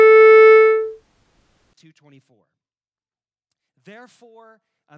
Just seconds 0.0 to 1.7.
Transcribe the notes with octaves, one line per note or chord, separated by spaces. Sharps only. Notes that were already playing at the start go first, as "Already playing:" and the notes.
Already playing: A4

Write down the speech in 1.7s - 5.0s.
2:24. Therefore a